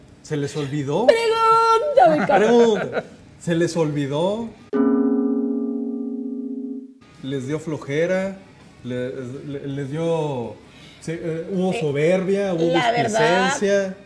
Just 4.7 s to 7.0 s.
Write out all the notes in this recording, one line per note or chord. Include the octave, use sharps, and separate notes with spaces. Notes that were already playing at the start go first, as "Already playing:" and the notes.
A#3 C4 C#4 G#4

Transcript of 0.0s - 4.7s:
¿Se les olvidó? Pregúntame. Pregunta. ¿Se les olvidó?